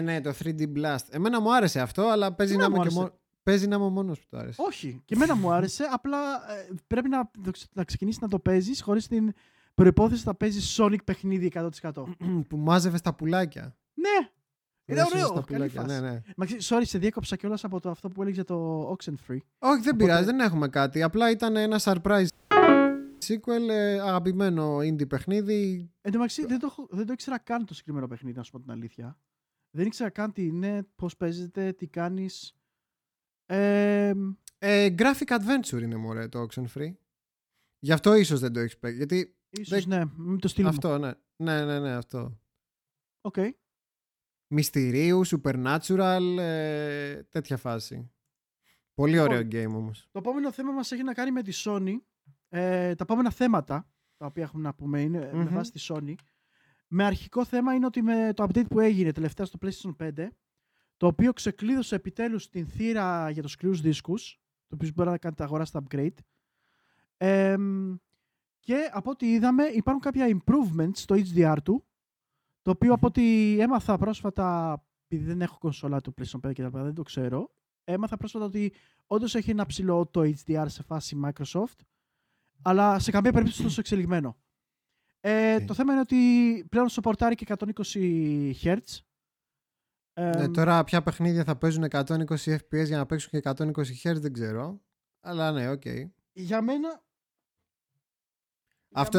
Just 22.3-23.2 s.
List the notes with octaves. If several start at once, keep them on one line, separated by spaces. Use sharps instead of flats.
G#4
F#4
E4
C#4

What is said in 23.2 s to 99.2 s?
sequel, ε, αγαπημένο indie παιχνίδι. Εν τω μεταξύ, δεν το, έχω- δεν το ήξερα καν το συγκεκριμένο παιχνίδι, να σου πω την αλήθεια. Δεν ήξερα καν τι είναι, πώς παίζεται, τι κάνεις. Ε, Ε, graphic adventure είναι μωρέ το Oxenfree. Γι' αυτό ίσως δεν το έχεις παίξει. Γιατί ίσως Δεν- ναι, μην το στείλουμε. αυτό, ναι. Ναι, ναι, ναι, αυτό. Οκ. Μυστηρίου, supernatural, ε, τέτοια φάση. Πολύ Λοιπόν, ωραίο game όμως. Το επόμενο θέμα μας έχει να κάνει με τη Sony. Ε, τα επόμενα θέματα τα οποία έχουμε να πούμε είναι με Μμμ. βάση τη Sony. Με αρχικό θέμα είναι ότι με το update που έγινε τελευταία στο PlayStation 5 το οποίο ξεκλείδωσε επιτέλους την θύρα για τους σκληρούς δίσκους το οποίο μπορεί να κάνετε αγοράσετε upgrade ε, και από ό,τι είδαμε υπάρχουν κάποια improvements στο HDR του το οποίο από ό,τι έμαθα πρόσφατα επειδή δεν έχω κονσόλα του PlayStation 5 και τα λοιπά, δεν το ξέρω έμαθα πρόσφατα ότι όντως έχει ένα ψηλό το HDR σε φάση Microsoft, αλλά σε καμία περίπτωση τόσο εξελιγμένο. Ε, Οκ. Το θέμα είναι ότι πλέον σαπορτάρει και 120 Hz. Ε, Ναι, τώρα ποια παιχνίδια θα παίζουν 120 FPS για να παίξουν και 120 Hz δεν ξέρω. Αλλά ναι, οκ. Για μένα. Αυτό